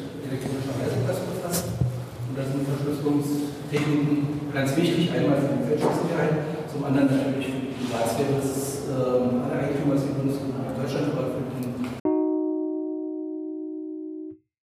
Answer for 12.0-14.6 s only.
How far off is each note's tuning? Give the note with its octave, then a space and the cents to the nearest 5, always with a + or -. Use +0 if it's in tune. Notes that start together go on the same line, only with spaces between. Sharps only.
D#4 +0 F#4 +0